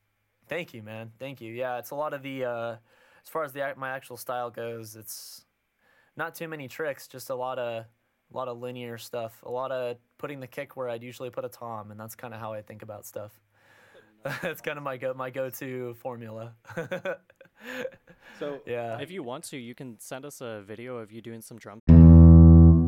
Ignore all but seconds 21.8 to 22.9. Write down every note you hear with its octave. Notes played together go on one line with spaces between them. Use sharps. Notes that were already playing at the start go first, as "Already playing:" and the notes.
E2